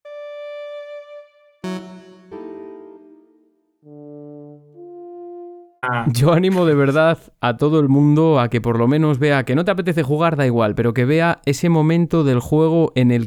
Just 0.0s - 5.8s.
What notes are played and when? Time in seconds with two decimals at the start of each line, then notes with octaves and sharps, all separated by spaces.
0.05 D5
1.64 F#3 E4
2.32 A#3 D#4 E4 G4 A4
3.85 D3
4.76 F4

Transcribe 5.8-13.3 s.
yo animo de verdad a todo el mundo a que por lo menos vea que no te apetece jugar, da igual, pero que vea ese momento del juego en el